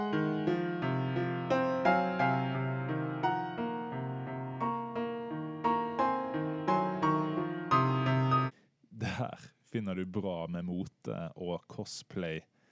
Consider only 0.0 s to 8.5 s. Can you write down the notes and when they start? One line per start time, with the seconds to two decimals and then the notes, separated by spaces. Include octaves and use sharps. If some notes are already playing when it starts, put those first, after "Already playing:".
Already playing: G#3 F#5
0.13 D#3
0.47 F3
0.82 C3
1.16 F3
1.50 C4
1.85 F#3 F5 G#5
2.19 C3 F5 G#5
2.54 C3
2.89 D#3
3.23 F3 F#5 A#5
3.58 A#3
3.92 C3
4.27 C3
4.61 A#3 A#5 C#6
4.95 A#3
5.30 D#3
5.64 A#3 A#5 C#6
5.99 C4 G#5 C6
6.34 D#3
6.68 F#3 G#5 C6
7.02 D#3 A#5 C#6
7.37 F3
7.71 C3 C6 D#6
8.06 C3
8.31 D#6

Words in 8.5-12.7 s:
Der finner du bra med mote og cosplay,